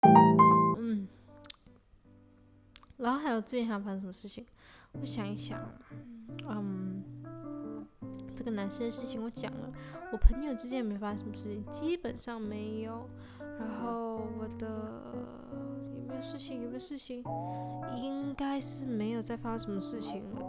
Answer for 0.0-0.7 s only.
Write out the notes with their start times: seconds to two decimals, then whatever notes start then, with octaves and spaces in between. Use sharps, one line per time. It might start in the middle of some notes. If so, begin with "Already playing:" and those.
0.03 A2 E3 G3 G5
0.15 A#5
0.39 C6
0.51 C6